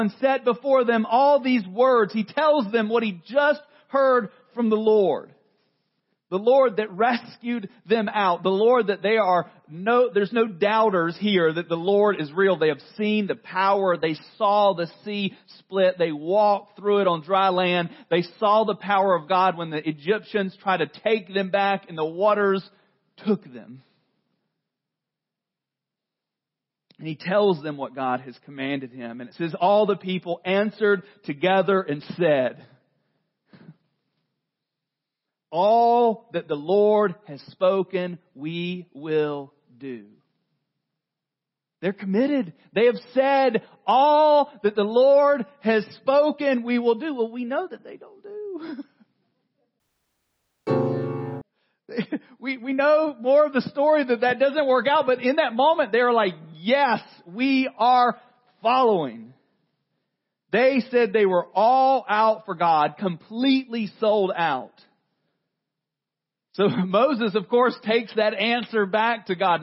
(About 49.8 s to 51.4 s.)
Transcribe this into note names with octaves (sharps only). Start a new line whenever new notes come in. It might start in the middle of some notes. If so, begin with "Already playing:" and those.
A#2 C#3 C4 C#4 F#4 A4